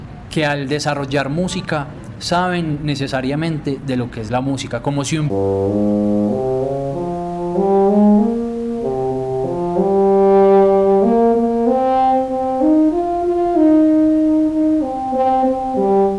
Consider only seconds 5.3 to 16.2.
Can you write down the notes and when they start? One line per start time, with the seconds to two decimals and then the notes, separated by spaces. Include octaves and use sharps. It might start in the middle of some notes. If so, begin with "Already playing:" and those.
Already playing: G2
5.67 G#2
6.30 C3
6.61 C#3
6.93 F3
7.56 G3
7.88 G#3
8.18 A#3
8.82 C3
9.14 C3
9.45 F3
9.77 G3
11.03 A#3
11.35 A#3
11.67 C4
12.29 C4
12.61 D#4
12.92 F4
13.24 F4
13.56 D#4
14.51 D#4
14.81 C4
15.14 C4
15.45 C4
15.77 G3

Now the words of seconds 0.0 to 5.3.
que al desarrollar música saben necesariamente de lo que es la música, como si un